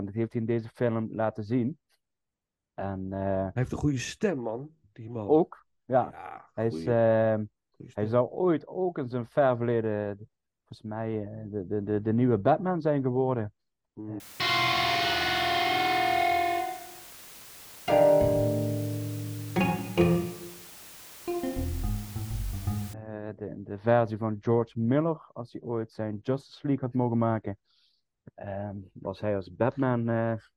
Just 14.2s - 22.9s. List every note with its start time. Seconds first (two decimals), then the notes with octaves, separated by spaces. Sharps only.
14.40 F4 F#4
17.88 D3 D#3 G4 F5
18.21 A2
19.56 F#3 C#4
19.98 F2 D5
21.28 F4
21.43 C4
21.56 E1
21.83 G#2
22.16 A2
22.31 F#1
22.53 G2
22.67 G#2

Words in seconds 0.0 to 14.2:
En dat heeft hij in deze film laten zien. En Hij heeft een goede stem, man. Die man. ook, ja, Ja, hij is, eh, goeie hij zou ooit ook in zijn ver verleden, volgens mij, eh, de, de, de, de nieuwe Batman zijn geworden. Hmm.